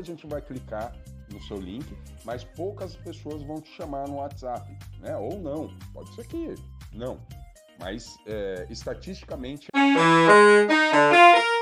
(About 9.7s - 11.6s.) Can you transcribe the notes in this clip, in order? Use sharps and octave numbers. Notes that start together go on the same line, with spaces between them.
C#4
E3
G#3
D#4
D3
F4
A#4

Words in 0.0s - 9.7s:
gente vai clicar no seu link, mas poucas pessoas vão te chamar no WhatsApp, né? Ou não, pode ser que não. Mas é, estatisticamente